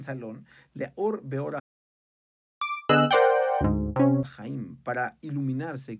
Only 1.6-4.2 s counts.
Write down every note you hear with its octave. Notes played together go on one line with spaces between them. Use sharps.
D6
D3 B3 G#4 D#5 E6 F#6
A#4 C5 D5 F#5 G5
D2 G#2
C3 C#4